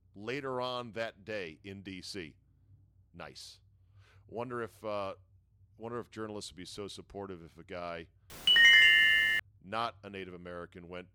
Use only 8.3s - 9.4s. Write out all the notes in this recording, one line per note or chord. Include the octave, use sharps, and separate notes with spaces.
F#7
A#6
C7
A6
F7